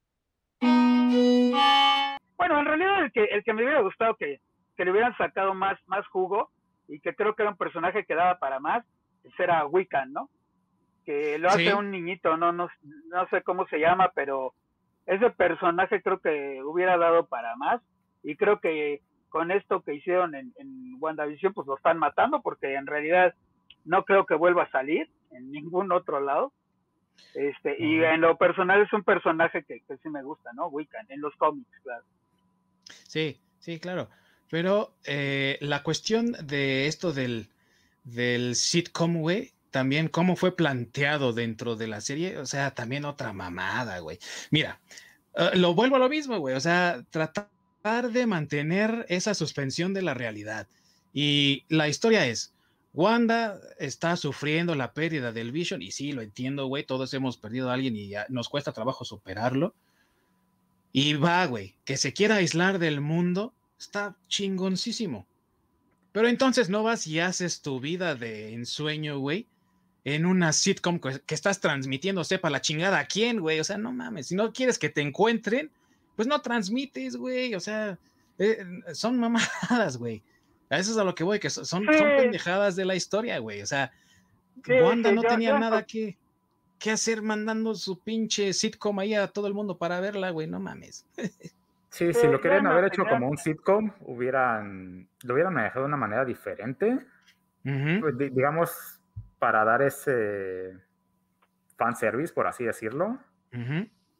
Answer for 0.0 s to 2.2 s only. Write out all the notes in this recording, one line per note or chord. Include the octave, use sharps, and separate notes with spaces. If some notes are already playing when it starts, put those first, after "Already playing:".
B3 D#4
B4
C#4 A5 D6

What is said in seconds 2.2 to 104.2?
bueno, en realidad el que, el que me hubiera gustado que, que le hubieran sacado más, más jugo y que creo que era un personaje que daba para más, ese era Wiccan, ¿no? Que lo hace un niñito, ¿no? ¿no? No sé cómo se llama, pero ese personaje creo que hubiera dado para más y creo que con esto que hicieron en, en WandaVision pues lo están matando porque en realidad no creo que vuelva a salir en ningún otro lado este, y en lo personal es un personaje que, sí me gusta, ¿no? Wiccan, en los cómics, claro. Sí, sí, claro. Pero eh, la cuestión de esto del, del sitcom, güey, también cómo fue planteado dentro de la serie, o sea, también otra mamada, güey. Mira, eh, lo vuelvo a lo mismo, güey, o sea, tratar de mantener esa suspensión de la realidad. Y la historia es, Wanda está sufriendo la pérdida del Vision, y sí, lo entiendo, güey, todos hemos perdido a alguien y nos cuesta trabajo superarlo. Y va, güey, que se quiera aislar del mundo, está chingoncísimo. Pero entonces no vas y haces tu vida de ensueño, güey, en una sitcom que, estás transmitiendo, sepa la chingada a quién, güey. O sea, no mames, si no quieres que te encuentren, pues no transmites, güey. O sea, eh, son mamadas, güey. A eso es a lo que voy, que son, son pendejadas de la historia, güey. O sea, Wanda no tenía nada que, que, hacer mandando su pinche sitcom ahí a todo el mundo para verla, güey. No mames. Sí, si lo querían haber hecho como un sitcom, hubieran, lo hubieran manejado de una manera diferente. Pues, digamos, para dar ese fanservice, por así decirlo.